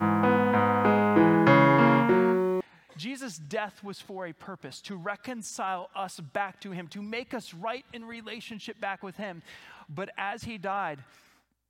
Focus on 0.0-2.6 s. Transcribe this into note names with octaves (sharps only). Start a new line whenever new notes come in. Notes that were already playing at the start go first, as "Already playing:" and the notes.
Already playing: G#2 E3
B3
G#2
G#3
E3
C#3
A#3
F#3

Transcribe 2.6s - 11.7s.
Jesus' death was for a purpose to reconcile us back to Him, to make us right in relationship back with Him. But as He died,